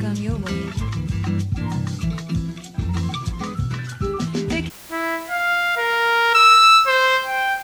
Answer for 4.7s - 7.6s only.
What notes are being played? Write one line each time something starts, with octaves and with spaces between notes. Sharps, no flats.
E4
F5
A#4
E6
C5
G5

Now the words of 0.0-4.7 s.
come your way. Take